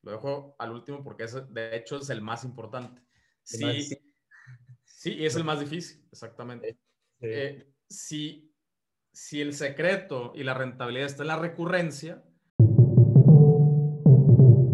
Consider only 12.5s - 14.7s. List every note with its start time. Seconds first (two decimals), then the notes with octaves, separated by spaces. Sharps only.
12.60 A2
12.78 A#2
12.97 A#2
13.16 C3
13.28 D#3
13.34 D3
14.06 D3
14.09 C3
14.29 A#2
14.39 C3
14.48 A#2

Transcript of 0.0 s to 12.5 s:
Lo dejo al último porque es, de hecho es el más importante. Sí, sí, y es el más difícil, exactamente. Eh, si, si el secreto y la rentabilidad está en la recurrencia,